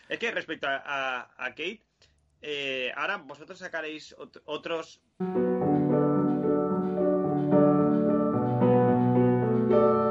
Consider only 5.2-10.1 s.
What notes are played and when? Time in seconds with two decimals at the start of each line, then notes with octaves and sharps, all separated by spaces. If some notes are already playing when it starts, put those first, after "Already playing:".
Already playing: F#3
5.35 B3 F#4
5.61 D3
5.89 B3 D4 A4 D5
6.16 F#3
6.43 D4 F#4 A4
6.70 F#3
6.97 D4 F#4 D5
7.24 D3
7.51 F#3 D4 A4 D5
7.78 A3
8.06 D4 A4 D5
8.33 B2
8.60 F#3 B3 F#4 B4
8.87 B2
9.15 B3 F#4
9.42 A3
9.69 F#4 A4 D5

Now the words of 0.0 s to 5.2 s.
Es que respecto a, a- a Kate, eh, ahora vosotros sacaréis ot- otros